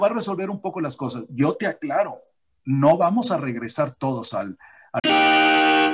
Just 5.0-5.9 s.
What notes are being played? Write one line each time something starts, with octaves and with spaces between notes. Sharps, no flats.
D#4 G4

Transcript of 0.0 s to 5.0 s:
va a resolver un poco las cosas. Yo te aclaro, no vamos a regresar todos al, a